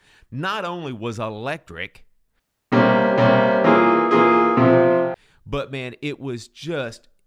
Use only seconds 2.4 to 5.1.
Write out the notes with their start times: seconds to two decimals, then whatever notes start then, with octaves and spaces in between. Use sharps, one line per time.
2.72 C3 G3 A#3 C#4
3.18 C3 G3 A#3 C#4
3.64 E3 A#3 F4 G#4
4.11 E3 A#3 F4 G#4
4.56 C3 F3 C4 G4